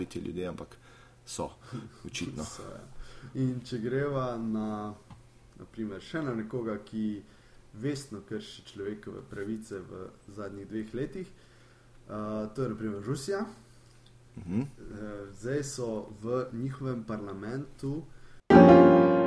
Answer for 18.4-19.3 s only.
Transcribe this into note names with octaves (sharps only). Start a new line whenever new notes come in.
G2 F3 A#3 C#4 G4
F4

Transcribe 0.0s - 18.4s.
ti ljudje, ampak so, očitno. So, ja. In če greva na, naprimer, še na nekoga, ki vestno krši človekove pravice v zadnjih dveh letih, uh, to je naprimer Rusija. Uh -huh. Uh, zdaj so v njihovem parlamentu